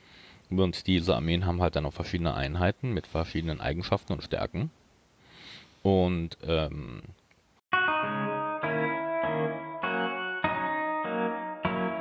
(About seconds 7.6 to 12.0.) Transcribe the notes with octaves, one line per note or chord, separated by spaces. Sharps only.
F#4
D#4
C#3 G#3 C#4
D#3 A#3 C#4 E4
D#3 A#3 C#4
F#3 A#3 C#4 F#4
F#3 A#3 C#4 D#4
F#3 A#3 C#4
F#3 A#3 C#4 E4